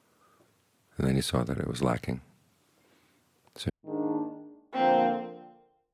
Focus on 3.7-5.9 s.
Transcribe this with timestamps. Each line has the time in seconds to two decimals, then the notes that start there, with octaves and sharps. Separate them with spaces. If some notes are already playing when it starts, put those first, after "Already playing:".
3.84 G#2 D#3 A#3 D4 G#4
4.74 D3 F3 A#3 C4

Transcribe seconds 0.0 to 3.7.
and then he saw that it was lacking. So